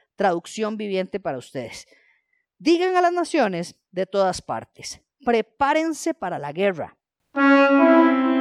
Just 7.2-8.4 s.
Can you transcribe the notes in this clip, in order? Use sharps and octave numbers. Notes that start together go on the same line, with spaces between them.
C#4
C4 E4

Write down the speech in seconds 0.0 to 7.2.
traducción viviente para ustedes. Digan a las naciones de todas partes, prepárense para la guerra,